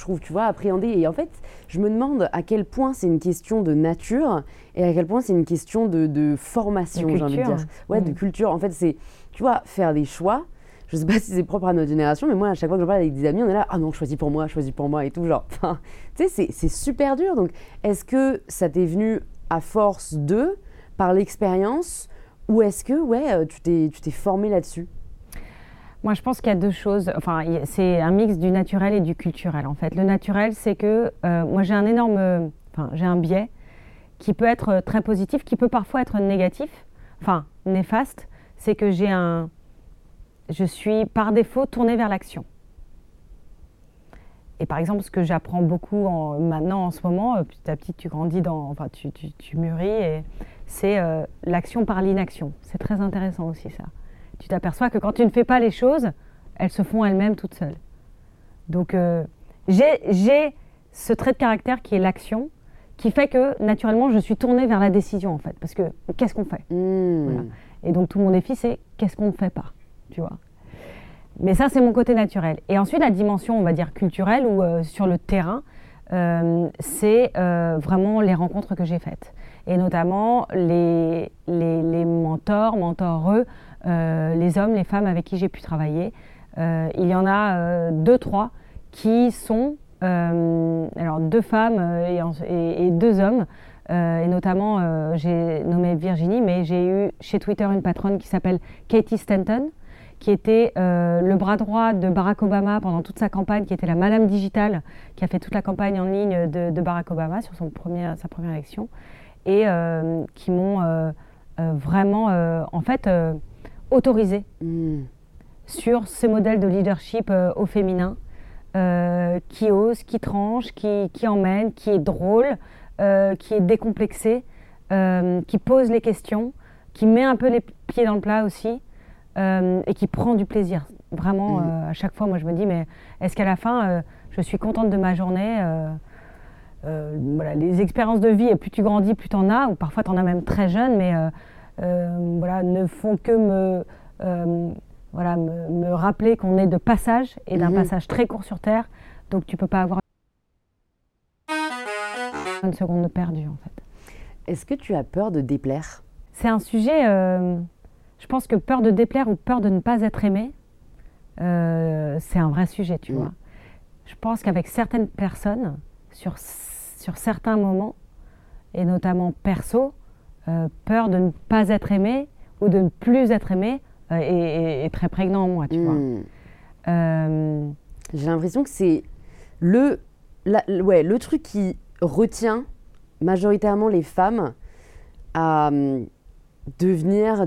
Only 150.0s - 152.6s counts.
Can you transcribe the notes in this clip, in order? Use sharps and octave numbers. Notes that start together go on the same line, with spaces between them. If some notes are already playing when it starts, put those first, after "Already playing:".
D#4
B3
G#3
B3
D2
F#3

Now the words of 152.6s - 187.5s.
une seconde perdue en fait. Est-ce que tu as peur de déplaire? C'est un sujet, je pense que peur de déplaire ou peur de ne pas être aimé, c'est un vrai sujet, tu mhm. vois. Je pense qu'avec certaines personnes, sur, sur certains moments, et notamment perso, euh, peur de ne pas être aimé ou de ne plus être aimé euh, est, très prégnant en moi, tu vois. Hmm. Euh, J'ai l'impression que c'est le, ouais, le truc qui retient majoritairement les femmes à devenir